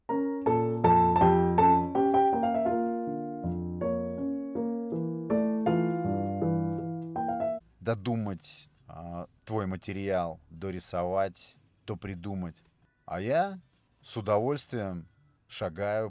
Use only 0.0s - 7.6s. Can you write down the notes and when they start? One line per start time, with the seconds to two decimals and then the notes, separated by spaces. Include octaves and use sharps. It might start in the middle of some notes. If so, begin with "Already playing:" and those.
0.09 C#4 A#4 A#5
0.46 A#2 A4 A5
0.84 F2 A4 A5
1.16 A5
1.21 F2 G4 G5
1.58 C#4 A4 A5
1.95 C#4 G4 G5
2.13 G4 G5
2.32 A#3 G5
2.43 F5
2.54 E5
2.65 A#3 F4 F5
3.07 D3
3.43 F2
3.81 A#3 C#5
4.18 C#4
4.55 A#3
4.92 E3
5.30 A3 D5
5.66 E3 F4 F5
6.04 G2
6.42 E3
6.78 E3
7.15 A#3 G5
7.28 F5
7.40 E5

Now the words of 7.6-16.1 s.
додумать э, твой материал, дорисовать, то придумать. А я с удовольствием шагаю